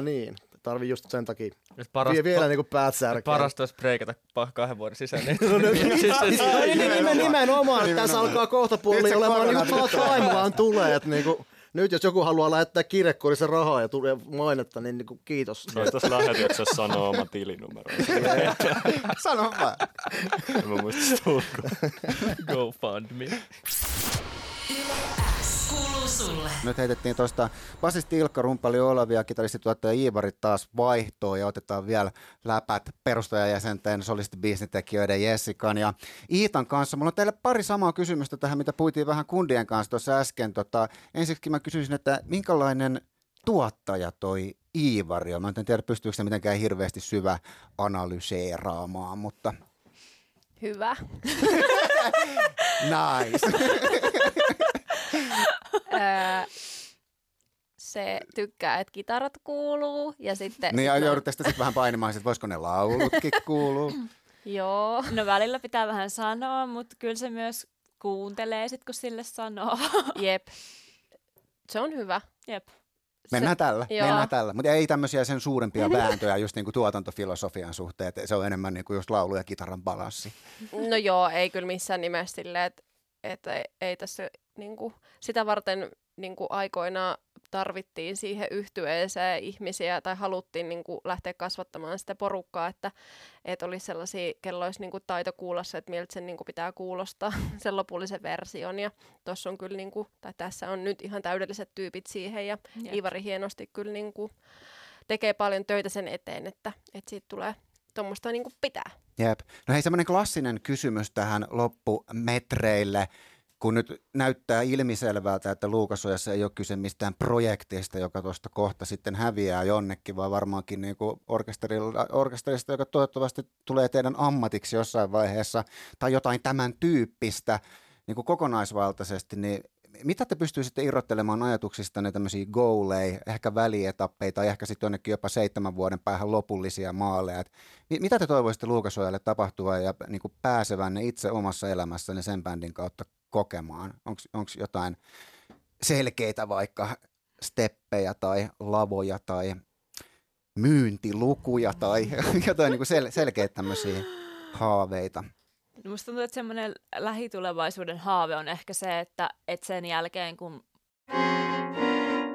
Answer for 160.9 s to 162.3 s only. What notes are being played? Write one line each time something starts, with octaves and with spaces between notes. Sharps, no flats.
F3 C4 C#4 F#4 G#4 C5
B3 C#4 D4 F4 A#4 A#5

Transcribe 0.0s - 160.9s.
niin. Tarvii just sen takia Et paras, vie, vielä niin kuin päät särkeä. parasta olisi breikata pa- kahden vuoden sisään. Niin, No, no, siis, siis, No, niin, niin, nimen, nimenomaan, että tässä Nimenomaan. alkaa kohta puoli olemaan niin korona kuin time vaan tulee. Että niin kuin, nyt jos joku haluaa lähettää kirjekuorisen rahaa ja tulee mainetta, niin, niin kuin, kiitos. Lähetä, että se sanoo oma tilinumero. Sano vaan. En mä muista sitä ulkoa. GoFundMe. Sulle. Nyt heitettiin tuosta basisti Ilkka Rumpali Olavi ja kitaristituottaja Iivari taas vaihtoon ja otetaan vielä läpät perustajajäsenten solistibiisnitekijöiden Jessikan ja Iitan kanssa. Mulla on teille pari samaa kysymystä tähän, mitä puitiin vähän kundien kanssa tuossa äsken. Tota, ensiksi mä kysyisin, että minkälainen tuottaja toi Iivari on? Mä en tiedä, pystyykö se mitenkään hirveästi syvä analyseeraamaan, mutta Hyvä. nice. Öö, se tykkää, että kitarat kuuluu ja sitten... niin ja sit joudutte sitten vähän painimaan, että voisiko ne laulutkin kuuluu. Joo. No välillä pitää vähän sanoa, mutta kyllä se myös kuuntelee sit, kun sille sanoo. Jep. Se on hyvä. Jep. Mennään tällä, joo. mennään tällä. Mutta ei tämmöisiä sen suurempia vääntöjä just niin kuin tuotantofilosofian suhteen, että se on enemmän niin kuin just laulu ja kitaran balanssi. No joo, ei kyllä missään nimessä silleen, että, että ei, ei tässä niin kuin, sitä varten niin kuin aikoinaan tarvittiin siihen yhtyeeseen ihmisiä tai haluttiin niin kuin lähteä kasvattamaan sitä porukkaa, että, että olisi sellaisia, kello olisi niin kuin taito kuulla se, että miltä sen niin kuin pitää kuulostaa, sen lopullisen version. Ja tuossa on kyllä, niin kuin, tai tässä on nyt ihan täydelliset tyypit siihen ja Jep. Ivari hienosti kyllä niin kuin tekee paljon töitä sen eteen, että, että siitä tulee tuommoista niin kuin pitää. Jep. No hei, semmoinen klassinen kysymys tähän loppumetreille, kun nyt näyttää ilmiselvältä, että Luukasojassa ei ole kyse mistään projektista, joka tuosta kohta sitten häviää jonnekin, vaan varmaankin niin kuin orkesterista, joka toivottavasti tulee teidän ammatiksi jossain vaiheessa, tai jotain tämän tyyppistä niin kuin kokonaisvaltaisesti, niin mitä te pystyisitte irrottelemaan ajatuksistanne tämmöisiä goaleja, ehkä välietappeja tai ehkä sitten jonnekin jopa seitsemän vuoden päähän lopullisia maaleja? Et mi- mitä te toivoisitte Luukasojalle tapahtua ja niin kuin pääsevänne itse omassa elämässänne sen bändin kautta kokemaan? Onko jotain selkeitä vaikka steppejä tai lavoja tai myyntilukuja tai jotain niin kuin sel- selkeitä tämmöisiä haaveita? No Musta tuntuu, että semmoinen lähitulevaisuuden haave on ehkä se, että, että sen jälkeen kun,